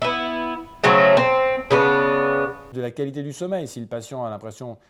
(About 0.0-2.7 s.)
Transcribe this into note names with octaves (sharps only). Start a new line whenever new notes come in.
B3 E4
C#3 F#3 A3 C4
C4
C#3 B3 D4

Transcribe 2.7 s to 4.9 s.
de la qualité du sommeil, si le patient a l'impression